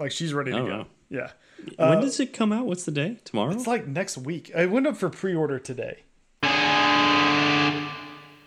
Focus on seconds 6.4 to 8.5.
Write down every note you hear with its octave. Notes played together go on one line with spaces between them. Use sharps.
D3 G#4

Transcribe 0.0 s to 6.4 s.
Like she's ready to Oh, go. wow. Yeah. when uh, does it come out? What's the day? Tomorrow? It's like next week. I went up for pre-order today.